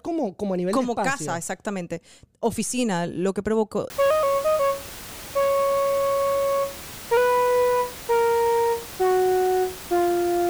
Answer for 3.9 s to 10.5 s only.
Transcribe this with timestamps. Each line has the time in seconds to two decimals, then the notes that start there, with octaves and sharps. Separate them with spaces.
3.98 C#5
4.10 D#5
4.23 C#5
4.44 D#5
4.59 C#5
5.35 C#5
7.11 A#4
7.17 B4
8.09 A#4
8.99 F#4
9.91 F4